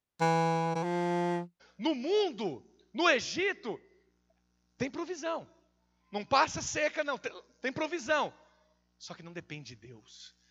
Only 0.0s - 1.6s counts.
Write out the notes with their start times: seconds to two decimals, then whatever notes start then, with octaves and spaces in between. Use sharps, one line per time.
0.21 E3
0.75 E3
0.83 F3